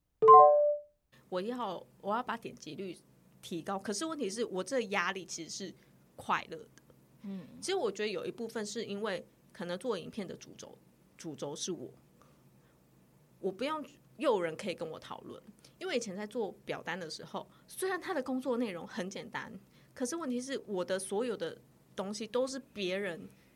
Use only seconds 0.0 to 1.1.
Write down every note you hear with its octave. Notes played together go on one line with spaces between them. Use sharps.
A4
C6
F#5
D5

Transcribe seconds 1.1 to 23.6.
我要我要把点击率提高。可是问题是我这压力其实是快乐的，嗯，其实我觉得有一部分是因为可能做影片的主轴主轴是我，我不用又有人可以跟我讨论。因为以前在做表单的时候，虽然他的工作内容很简单，可是问题是我的所有的东西都是别人